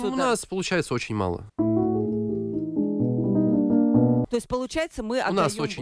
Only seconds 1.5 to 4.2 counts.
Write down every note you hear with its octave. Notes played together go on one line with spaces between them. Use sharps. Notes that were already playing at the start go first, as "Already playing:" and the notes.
A2 E4
F#4
A2
G#4
A2
G#4
E3 G4
E3 D#4
G#3 D4
B2
E4
G3
D#4
A#3
D4
A#3 D4
B2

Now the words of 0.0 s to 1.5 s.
У нас получается очень мало.